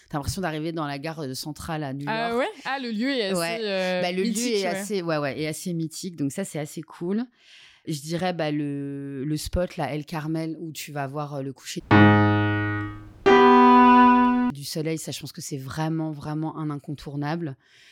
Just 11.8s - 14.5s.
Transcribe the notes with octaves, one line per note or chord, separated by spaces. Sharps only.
G#2
B3 G4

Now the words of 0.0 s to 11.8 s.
T'as l'impression d'arriver dans la gare euh, centrale à New York. Ah ouais? Ah, le lieu est assez. Ouais. euh, Bah, le mythique, lieu est ouais. assez, ouais, ouais, est assez mythique. Donc ça, c'est assez cool. Je dirais bah le le spot là, El Carmel, où tu vas voir le coucher